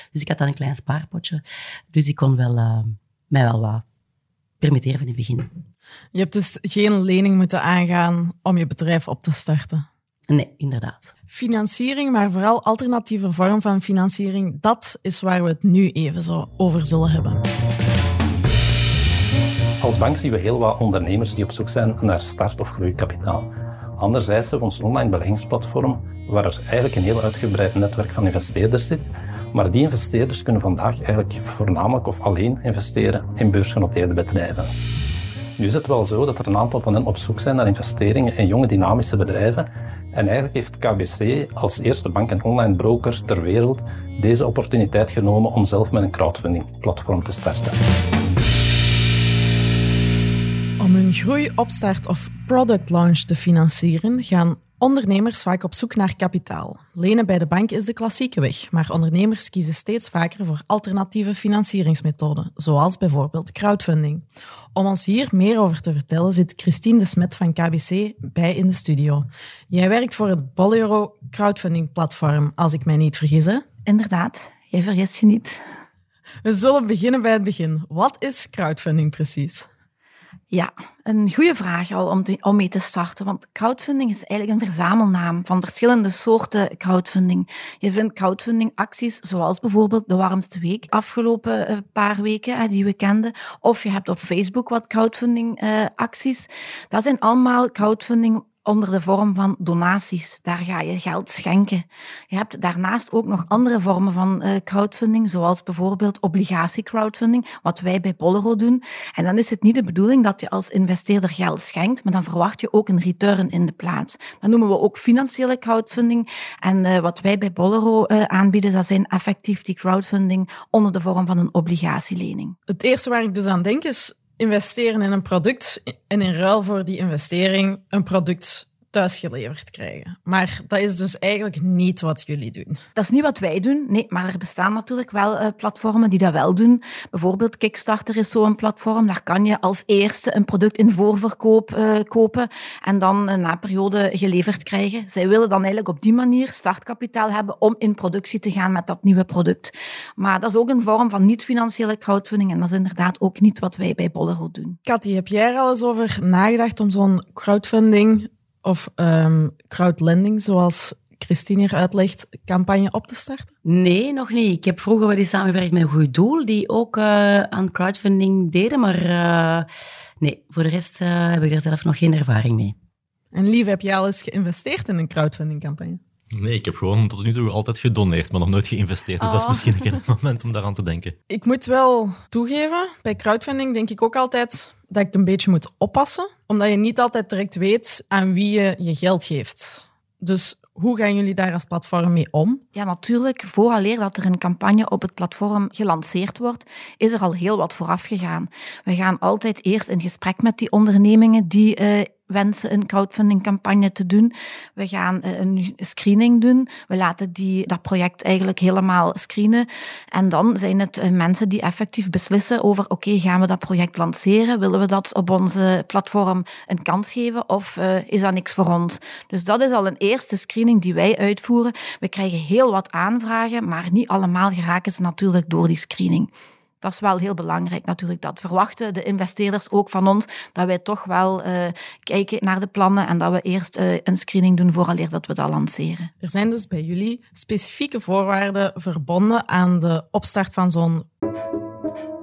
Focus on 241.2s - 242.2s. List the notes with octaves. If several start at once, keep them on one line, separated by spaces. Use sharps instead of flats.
E4 C#5 E5
E4
D#4